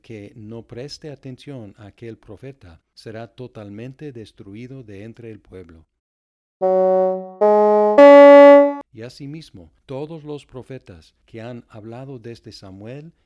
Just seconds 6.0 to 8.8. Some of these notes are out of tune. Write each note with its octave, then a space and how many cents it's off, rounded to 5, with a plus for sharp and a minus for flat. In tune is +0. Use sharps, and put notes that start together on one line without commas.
F#3 +15
G#3 +20
C#4 +45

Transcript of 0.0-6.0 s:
que no preste atención a aquel profeta será totalmente destruido de entre el pueblo.